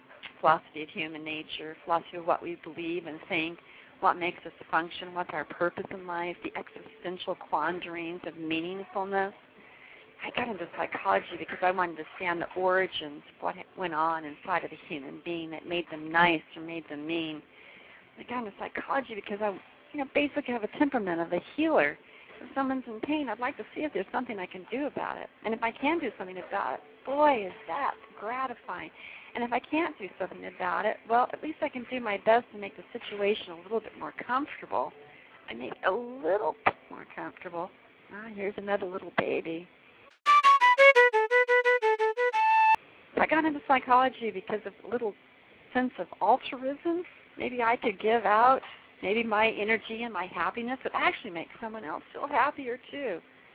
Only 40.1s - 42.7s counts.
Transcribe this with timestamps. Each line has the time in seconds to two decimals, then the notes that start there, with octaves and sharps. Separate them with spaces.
40.27 D6
40.44 C#6
40.61 B5
40.78 C#5
40.95 B4
41.13 A4
41.30 B4
41.48 B4
41.64 B4
41.82 A4
41.99 A4
42.17 B4
42.33 A5